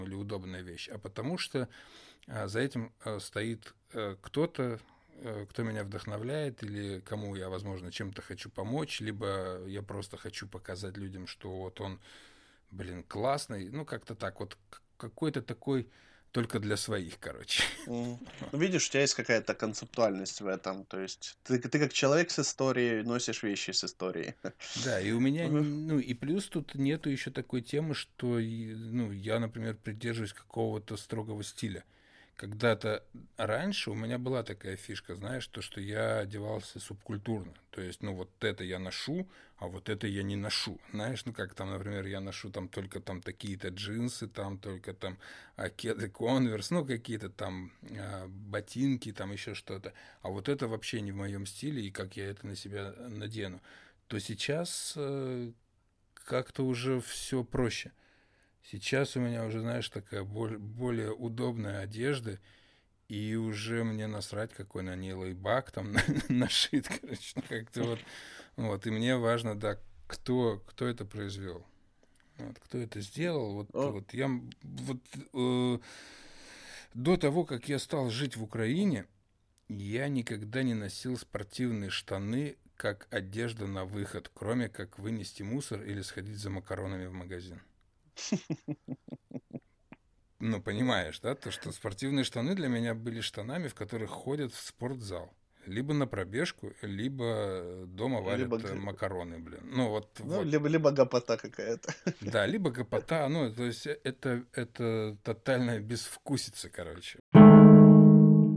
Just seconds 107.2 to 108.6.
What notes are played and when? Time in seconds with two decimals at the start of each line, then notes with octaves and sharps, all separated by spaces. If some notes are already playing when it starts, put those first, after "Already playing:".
107.35 D#3 G#3 A3